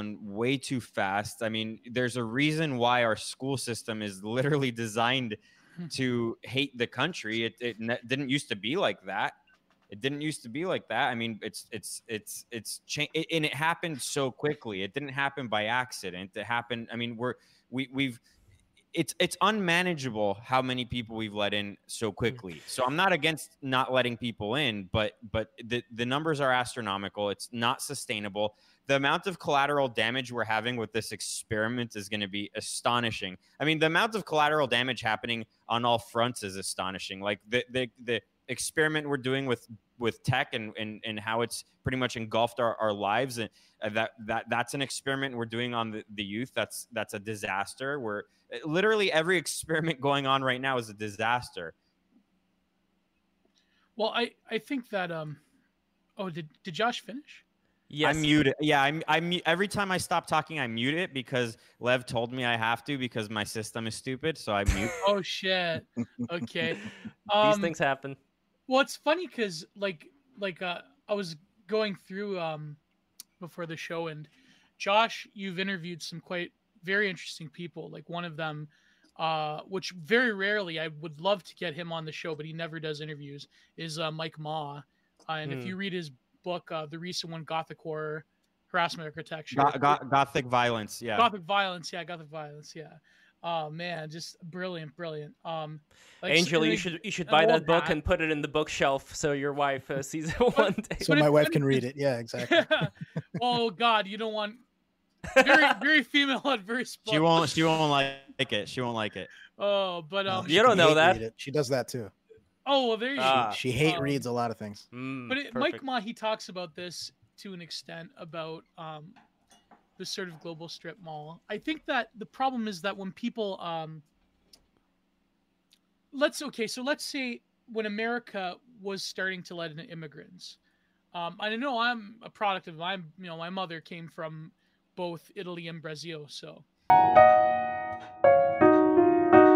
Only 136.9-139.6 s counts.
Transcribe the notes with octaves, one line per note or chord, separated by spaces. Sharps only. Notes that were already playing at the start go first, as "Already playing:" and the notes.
Already playing: F#5 G#5 A#5
D#5 F#5
C#5 F5
D#4 F#4
F4
D#4 F#4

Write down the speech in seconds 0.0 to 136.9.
in way too fast. I mean, there's a reason why our school system is literally designed to hate the country. It, it ne- didn't used to be like that. It didn't used to be like that. I mean, it's it's it's it's changed, it, and it happened so quickly. It didn't happen by accident. It happened. I mean, we're we we've it's it's unmanageable how many people we've let in so mm. quickly. So I'm not against not letting people in, but but the the numbers are astronomical. It's not sustainable. The amount of collateral damage we're having with this experiment is going to be astonishing. I mean, the amount of collateral damage happening on all fronts is astonishing. Like the the the experiment we're doing with with tech and and, and how it's pretty much engulfed our, our lives and uh, that that that's an experiment we're doing on the, the youth that's that's a disaster where uh, literally every experiment going on right now is a disaster Well, I I think that um, oh, did did Josh finish? Yes. i mute it yeah i'm i mu- every time i stop talking i mute it because lev told me i have to because my system is stupid so i mute Oh shit. Okay. These Um, things happen. Well, it's funny because like like uh, I was going through um before the show, and Josh, you've interviewed some quite very interesting people. Like one of them, uh, which very rarely I would love to get him on the show, but he never does interviews. Is uh, Mike Ma, uh, and if Hmm. you read his book, uh, the recent one, Gothic Horror, Harassment Architecture, Go- go- gothic violence yeah Gothic Violence, yeah, Gothic Violence, yeah. Oh man, just brilliant, brilliant. Um, like, Angel, you like- should you should buy that book that. and put it in the bookshelf so your wife uh, sees it one day. So my wife can read it. Yeah, exactly. oh God, you don't want very very female adverse book. she won't she won't like it she won't like it Oh, but um, You don't know that. She does that too. oh well, there you Ah. go. She hate Um, reads a lot of things. Mm, But it. Mike Ma, he talks about this to an extent about um, this sort of global strip mall. I think that the problem is that when people, um, let's okay, so let's say when America was starting to let in immigrants, um, I know I'm a product of my, you know, my mother came from both Italy and Brazil, so